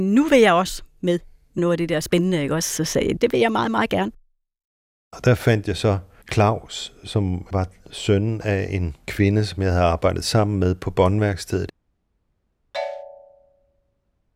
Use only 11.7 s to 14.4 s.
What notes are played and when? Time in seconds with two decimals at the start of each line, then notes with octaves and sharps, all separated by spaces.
12.75 C#5 D5 E5 F#5 A5